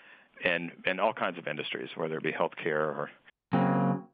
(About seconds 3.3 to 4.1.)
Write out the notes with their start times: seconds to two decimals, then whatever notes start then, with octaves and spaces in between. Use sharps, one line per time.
3.53 C#3 F#3 A#3 C4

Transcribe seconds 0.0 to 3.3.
in in all kinds of industries, whether it be healthcare or